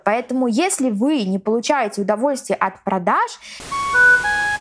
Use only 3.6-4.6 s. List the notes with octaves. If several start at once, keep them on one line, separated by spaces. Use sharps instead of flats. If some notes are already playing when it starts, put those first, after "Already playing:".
C#6
B4
G#5